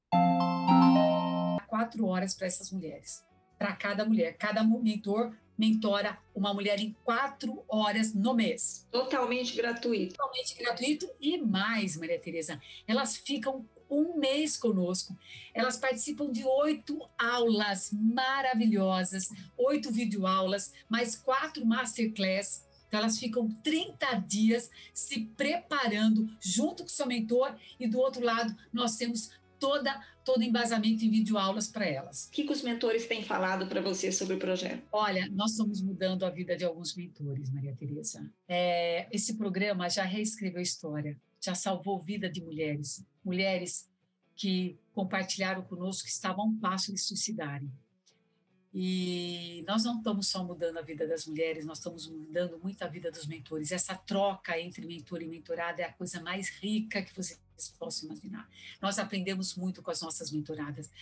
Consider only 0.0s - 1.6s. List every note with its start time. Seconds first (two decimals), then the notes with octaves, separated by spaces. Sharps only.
0.12 F3 C4 F5 A5
0.40 A5 C6
0.67 F3 C4 G5 A#5
0.81 A5 C6
0.95 D#5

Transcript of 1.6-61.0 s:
quatro horas para essas mulheres, para cada mulher. Cada mentor mentora uma mulher em quatro horas no mês. Totalmente gratuito. Totalmente gratuito e mais, Maria Tereza, elas ficam um mês conosco. Elas participam de oito aulas maravilhosas, oito videoaulas, mais quatro masterclass. Então, elas ficam 30 dias se preparando junto com seu mentor, e do outro lado, nós temos toda todo embasamento em videoaulas para elas. O que, que os mentores têm falado para você sobre o projeto? Olha, nós estamos mudando a vida de alguns mentores, Maria Tereza. É, esse programa já reescreveu a história, já salvou vida de mulheres, mulheres que compartilharam conosco que estavam a um passo de suicidarem. E nós não estamos só mudando a vida das mulheres, nós estamos mudando muito a vida dos mentores. Essa troca entre mentor e mentorada é a coisa mais rica que você possam imaginar. Nós aprendemos muito com as nossas mentoradas.